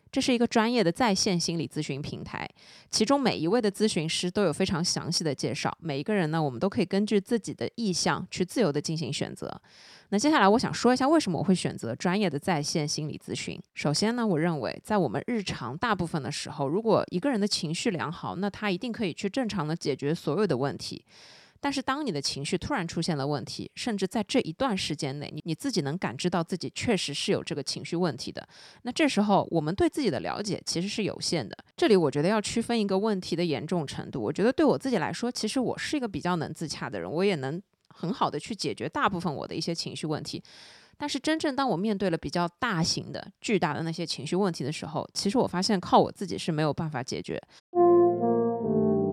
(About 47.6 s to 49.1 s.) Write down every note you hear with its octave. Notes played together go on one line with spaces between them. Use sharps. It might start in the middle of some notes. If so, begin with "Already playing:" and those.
A#2 F3 A3 F4
A#3
G2 D#3 G3 A3